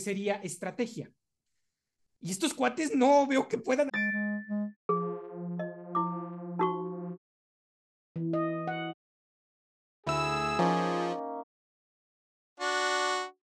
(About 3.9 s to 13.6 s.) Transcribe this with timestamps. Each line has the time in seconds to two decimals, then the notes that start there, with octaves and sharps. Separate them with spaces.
3.94 G#3 A6 D7
4.11 G#3
4.47 G#3
4.89 F3 G#4
5.59 D#5
5.95 E4 D6
6.59 D#4 F#4 C#6
8.16 E3
8.33 D#5
8.67 F#5
10.07 D2 E4 G#4 E6
10.59 F3 A#3 C#4 D#4
12.60 D4 F#4